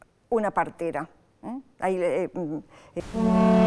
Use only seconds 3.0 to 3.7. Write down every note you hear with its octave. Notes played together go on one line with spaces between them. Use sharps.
F#3 A3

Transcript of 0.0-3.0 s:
una partera. ¿eh? Ahí